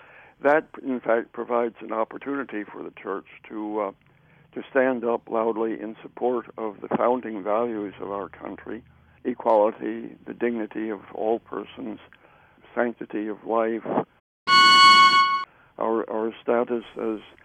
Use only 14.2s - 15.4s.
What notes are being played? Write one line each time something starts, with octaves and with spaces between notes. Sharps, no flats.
C#6 F#6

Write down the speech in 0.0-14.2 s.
that in fact provides an opportunity for the church to uh, to stand up loudly in support of the founding values of our country equality, the dignity of all persons, sanctity of life,